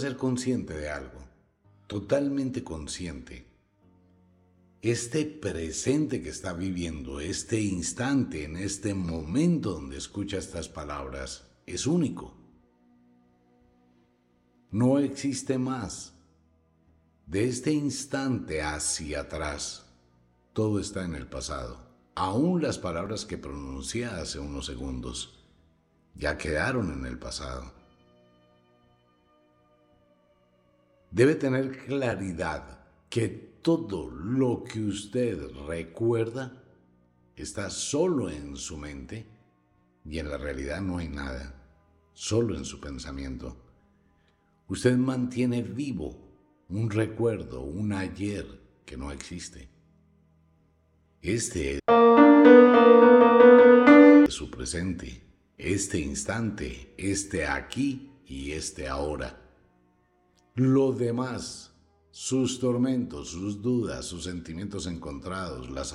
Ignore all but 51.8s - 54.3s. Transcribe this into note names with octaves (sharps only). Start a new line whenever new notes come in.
A#3
D4
B3
A#3
B3
A#3
B3
B3
D4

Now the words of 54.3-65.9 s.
es su presente, este instante, este aquí y este ahora. Lo demás, sus tormentos, sus dudas, sus sentimientos encontrados, las